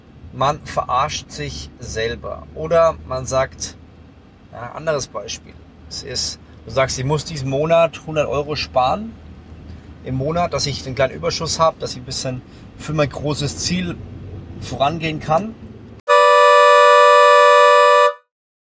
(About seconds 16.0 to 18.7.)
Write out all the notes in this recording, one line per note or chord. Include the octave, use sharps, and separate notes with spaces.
B4 D5 D#6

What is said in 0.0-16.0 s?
man verarscht sich selber. Oder man sagt, ja, anderes Beispiel. Es ist, du sagst, ich muss diesen Monat 100 Euro sparen im Monat, dass ich einen kleinen Überschuss habe, dass ich ein bisschen für mein großes Ziel vorangehen kann.